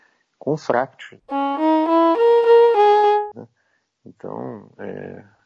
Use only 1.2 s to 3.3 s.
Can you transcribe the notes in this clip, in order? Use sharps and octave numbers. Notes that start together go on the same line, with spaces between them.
C#4
D#4
E4
A#4
A#4
G#4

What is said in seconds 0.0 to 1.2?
com Fractus,